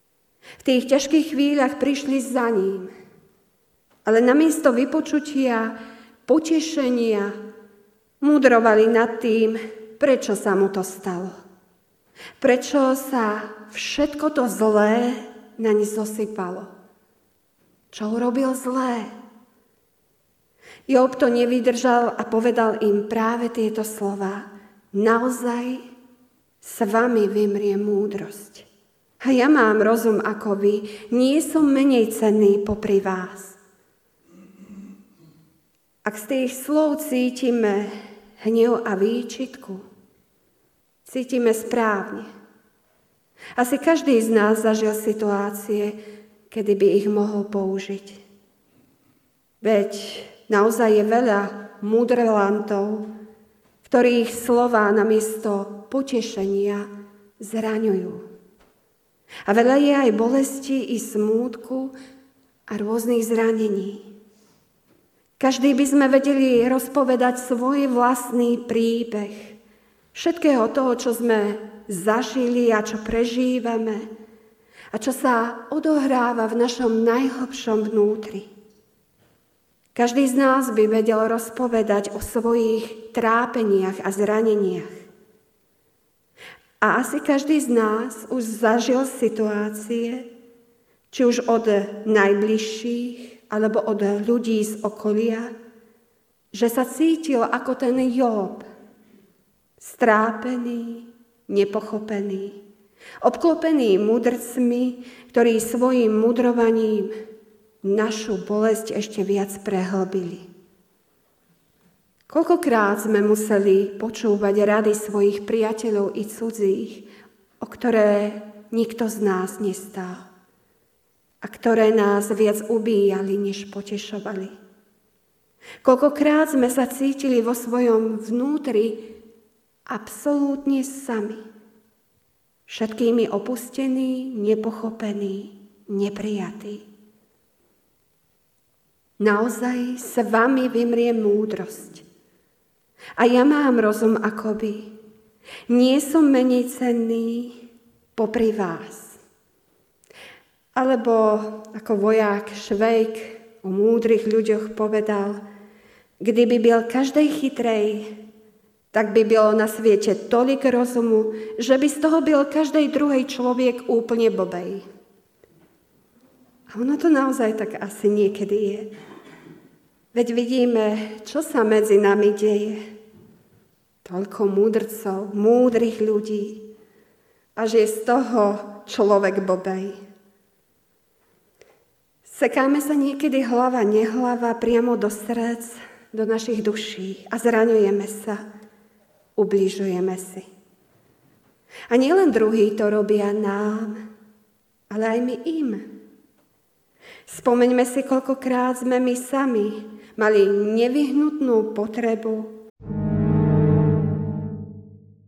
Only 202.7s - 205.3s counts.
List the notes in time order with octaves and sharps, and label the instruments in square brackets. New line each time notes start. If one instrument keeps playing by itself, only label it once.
[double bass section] G#1 G2 D#3 G#3 A3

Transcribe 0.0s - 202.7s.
V tých ťažkých chvíľach prišli za ním. Ale namiesto vypočutia, potešenia, mudrovali nad tým, prečo sa mu to stalo. Prečo sa všetko to zlé na ne zosypalo? Čo urobil zlé? Job to nevydržal a povedal im práve tieto slova. Naozaj s vami vymrie múdrosť. A ja mám rozum ako vy, nie som menej cenný popri vás. Ak z tých slov cítime hnev a výčitku, cítime správne. Asi každý z nás zažil situácie, kedy by ich mohol použiť. Veď naozaj je veľa múdrelantov, ktorých slová namiesto potešenia zraňujú. A veľa je aj bolesti i smútku a rôznych zranení. Každý by sme vedeli rozpovedať svoj vlastný príbeh– Všetkého toho, čo sme zažili a čo prežívame a čo sa odohráva v našom najhlbšom vnútri. Každý z nás by vedel rozpovedať o svojich trápeniach a zraneniach. A asi každý z nás už zažil situácie, či už od najbližších alebo od ľudí z okolia, že sa cítil ako ten Job, strápený, nepochopený, obklopený mudrcmi, ktorí svojim mudrovaním našu bolesť ešte viac prehlbili. Koľkokrát sme museli počúvať rady svojich priateľov i cudzích, o ktoré nikto z nás nestál a ktoré nás viac ubíjali, než potešovali. Koľkokrát sme sa cítili vo svojom vnútri absolútne sami. Všetkými opustení, nepochopení, neprijatí. Naozaj s vami vymrie múdrosť. A ja mám rozum ako vy. Nie som menej cenný popri vás. Alebo ako vojak Švejk o múdrych ľuďoch povedal, kdyby byl každej chytrej, tak by bylo na svete tolik rozumu, že by z toho byl každý druhý človek úplne bobej. A ono to naozaj tak asi niekedy je. Veď vidíme, čo sa medzi nami deje. Toľko múdrcov, múdrych ľudí. A že je z toho človek bobej. Sekáme sa niekedy hlava, nehlava priamo do srdc, do našich duší a zraňujeme sa, ubližujeme si. A nielen druhí to robia nám, ale aj my im. Spomeňme si, koľkokrát sme my sami mali nevyhnutnú potrebu